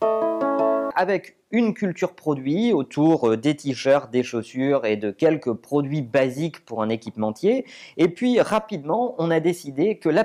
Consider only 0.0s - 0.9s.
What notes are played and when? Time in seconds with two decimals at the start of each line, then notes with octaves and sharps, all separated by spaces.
0.02 A3 D#5
0.21 E4
0.41 C#4
0.59 A3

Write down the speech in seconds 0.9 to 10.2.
avec une culture produit autour euh, des t-shirts, des chaussures et de quelques produits basiques pour un équipementier. Et puis rapidement, on a décidé que la